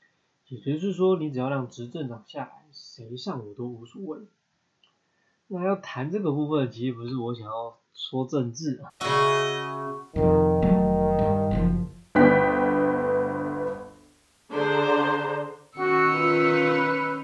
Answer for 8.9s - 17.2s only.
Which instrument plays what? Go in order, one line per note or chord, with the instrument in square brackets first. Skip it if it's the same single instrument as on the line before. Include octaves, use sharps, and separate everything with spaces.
[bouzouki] C#3 E5 [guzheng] F#4 [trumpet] D#5
[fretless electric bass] F2 C3 [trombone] D#3
[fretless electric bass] F1 F#3 A3
G2
F#1 C3 F3
[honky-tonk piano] G1 D2 B3 G5 F#6 B6
[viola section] D3 D4 G#4 C5 A#5
[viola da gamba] D#3 C#4 D#4 [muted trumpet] F#4 [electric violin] E6 C#7
[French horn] F4 [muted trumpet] B4